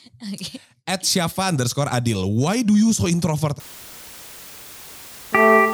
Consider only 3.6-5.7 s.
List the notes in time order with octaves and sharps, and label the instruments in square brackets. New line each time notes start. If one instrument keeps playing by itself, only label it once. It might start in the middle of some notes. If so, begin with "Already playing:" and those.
[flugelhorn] A3 [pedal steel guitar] G4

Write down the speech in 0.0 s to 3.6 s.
Oke. At Syafa underscore Adil. Why do you so introvert?